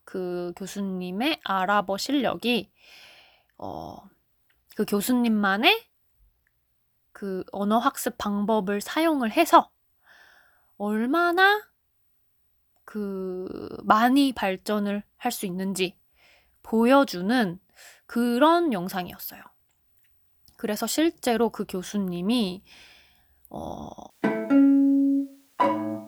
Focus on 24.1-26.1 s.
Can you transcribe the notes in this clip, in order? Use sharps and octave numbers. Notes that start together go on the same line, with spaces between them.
A3 E4
C#4
A2 D#4 C#5 B5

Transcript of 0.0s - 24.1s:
그 교수님의 아랍어 실력이 어, 그 교수님만의 그 언어 학습 방법을 사용을 해서 얼마나 그 많이 발전을 할수 있는지 보여주는 그런 영상이었어요. 그래서 실제로 그 교수님이 어,